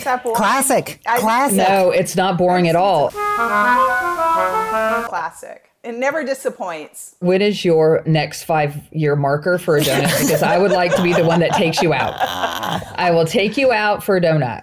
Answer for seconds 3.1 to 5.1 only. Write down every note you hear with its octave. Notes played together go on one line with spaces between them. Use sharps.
G#4
A#3
G#3
B3
C5
F#5
F4
E4
F#3
A4
A3
A#3